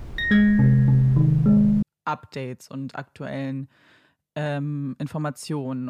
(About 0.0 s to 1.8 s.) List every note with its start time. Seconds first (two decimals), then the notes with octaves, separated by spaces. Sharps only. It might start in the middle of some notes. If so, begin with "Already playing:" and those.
0.18 A#6
0.31 G#3 G#6
0.59 C3
0.88 C3
1.16 D#3
1.46 G#3